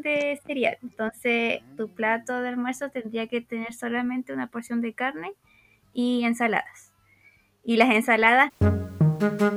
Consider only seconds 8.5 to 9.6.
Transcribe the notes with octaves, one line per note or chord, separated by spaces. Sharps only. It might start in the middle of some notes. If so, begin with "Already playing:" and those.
F#2 G#3
D#3
G#3
G#3